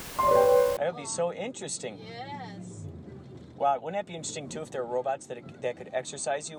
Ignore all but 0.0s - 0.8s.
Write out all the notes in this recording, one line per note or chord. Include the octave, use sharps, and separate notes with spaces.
B4 C#5 D5 G5 C6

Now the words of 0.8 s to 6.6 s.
That would be so interesting. Yes. Wow, wouldn't that be interesting too if there were robots that that could exercise you